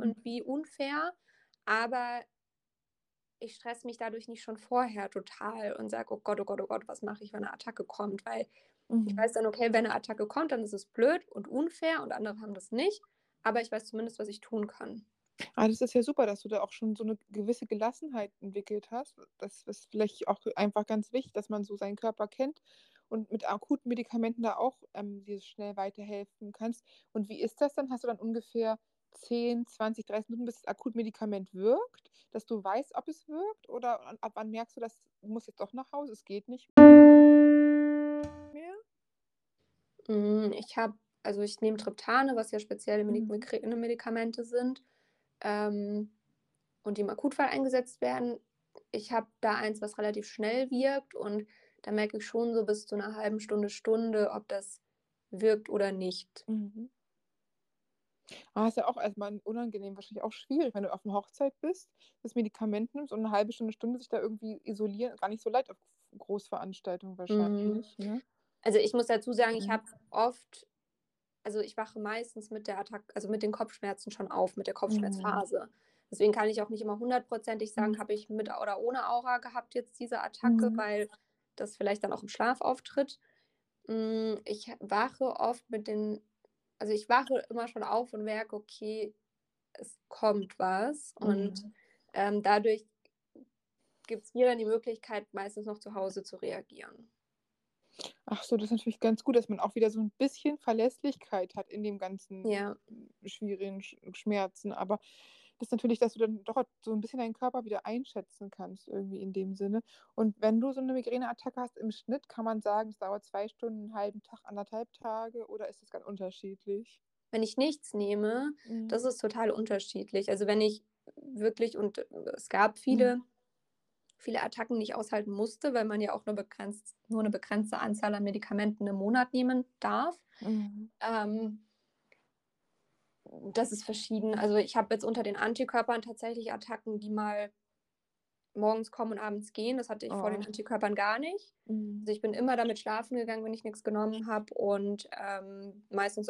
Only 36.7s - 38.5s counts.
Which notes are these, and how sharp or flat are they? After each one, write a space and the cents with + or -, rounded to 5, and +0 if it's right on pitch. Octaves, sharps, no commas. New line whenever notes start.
D4 +10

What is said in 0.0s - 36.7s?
und wie unfair. Aber ich stress mich dadurch nicht schon vorher total und sage, oh Gott, oh Gott, oh Gott, was mache ich, wenn eine Attacke kommt? Weil mhm. ich weiß dann, okay, wenn eine Attacke kommt, dann ist es blöd und unfair und andere haben das nicht. Aber ich weiß zumindest, was ich tun kann. Ah, das ist ja super, dass du da auch schon so eine gewisse Gelassenheit entwickelt hast. Das ist vielleicht auch einfach ganz wichtig, dass man so seinen Körper kennt und mit akuten Medikamenten da auch ähm, dir schnell weiterhelfen kannst. Und wie ist das dann? Hast du dann ungefähr 10, 20, 30 Minuten, bis das Akutmedikament wirkt, dass du weißt, ob es wirkt? Oder ab wann merkst du, dass du musst jetzt doch nach Hause, es geht nicht